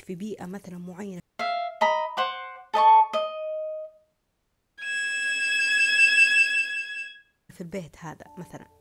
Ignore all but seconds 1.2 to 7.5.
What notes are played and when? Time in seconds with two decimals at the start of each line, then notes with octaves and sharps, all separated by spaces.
1.39 E5 F5
1.81 D#5 A#5 B5
2.17 C5 F#5 D6
2.74 A4 D#5 A5 C#6
3.13 D#5
4.83 G#6 E7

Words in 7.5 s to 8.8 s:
في البيت هذا مثلا